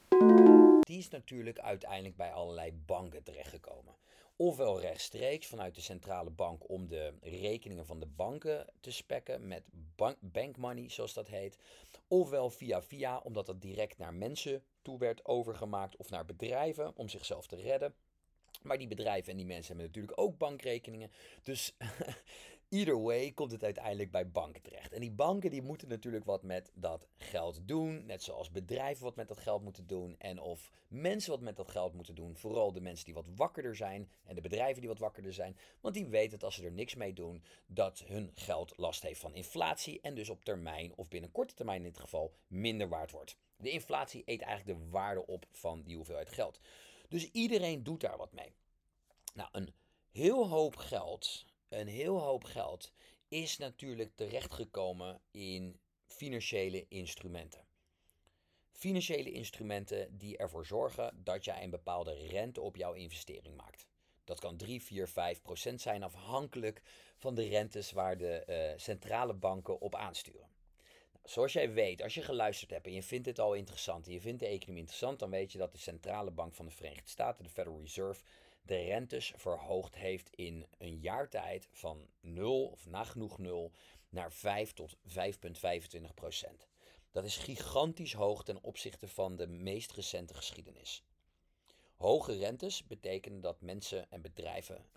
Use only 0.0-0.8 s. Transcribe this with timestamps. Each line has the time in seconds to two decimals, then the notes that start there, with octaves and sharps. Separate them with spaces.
0.12 F#4
0.21 A3
0.29 F4
0.38 F#4
0.46 D#4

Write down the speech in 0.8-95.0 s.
die is natuurlijk uiteindelijk bij allerlei banken terechtgekomen. Ofwel rechtstreeks vanuit de centrale bank om de rekeningen van de banken te spekken met bank, bankmoney, zoals dat heet. Ofwel via via, omdat dat direct naar mensen toe werd overgemaakt of naar bedrijven om zichzelf te redden. Maar die bedrijven en die mensen hebben natuurlijk ook bankrekeningen. Dus Either way komt het uiteindelijk bij banken terecht. En die banken die moeten natuurlijk wat met dat geld doen. Net zoals bedrijven wat met dat geld moeten doen. En of mensen wat met dat geld moeten doen. Vooral de mensen die wat wakkerder zijn. En de bedrijven die wat wakkerder zijn. Want die weten dat als ze er niks mee doen. Dat hun geld last heeft van inflatie. En dus op termijn of binnen korte termijn in dit geval minder waard wordt. De inflatie eet eigenlijk de waarde op van die hoeveelheid geld. Dus iedereen doet daar wat mee. Nou, een heel hoop geld een heel hoop geld is natuurlijk terechtgekomen in financiële instrumenten. Financiële instrumenten die ervoor zorgen dat jij een bepaalde rente op jouw investering maakt. Dat kan 3, 4, 5 procent zijn afhankelijk van de rentes waar de uh, centrale banken op aansturen. Zoals jij weet, als je geluisterd hebt en je vindt dit al interessant en je vindt de economie interessant, dan weet je dat de centrale bank van de Verenigde Staten, de Federal Reserve, de rentes verhoogd heeft in een jaar tijd van 0 of nagenoeg 0 naar 5 tot 5,25 procent. Dat is gigantisch hoog ten opzichte van de meest recente geschiedenis. Hoge rentes betekenen dat mensen en bedrijven